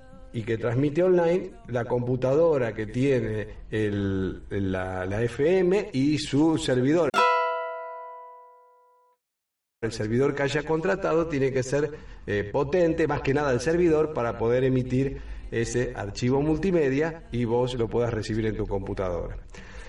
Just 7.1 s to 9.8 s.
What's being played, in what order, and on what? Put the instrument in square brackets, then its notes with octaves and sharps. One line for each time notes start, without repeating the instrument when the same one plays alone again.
[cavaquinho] B4 E5 F5